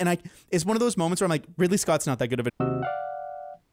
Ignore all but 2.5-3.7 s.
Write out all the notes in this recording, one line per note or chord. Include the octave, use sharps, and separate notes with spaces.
D#2 C3 F#4 D#5 E6
D5 F5 F#5